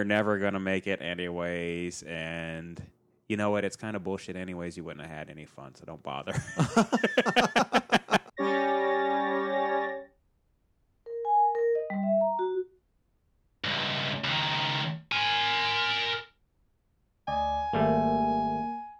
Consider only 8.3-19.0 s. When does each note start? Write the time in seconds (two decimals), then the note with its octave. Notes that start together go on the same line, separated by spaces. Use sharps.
8.37 G3 C#4 G4 C#5 A6 A#6
11.06 A#4
11.25 G#5
11.36 A#4
11.55 A#4
11.75 D#5
11.90 G3
12.03 E5
12.21 A#5
12.39 F#4
13.64 C#2 G2
14.24 C#2 D#3
15.12 A#4 G#5
17.28 D2 D5 D#5 G#5
17.73 G#1 G3 A3 A#3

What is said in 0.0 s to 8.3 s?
never going to make it anyways. And you know what? It's kind of bullshit anyways. You wouldn't have had any fun, so don't bother.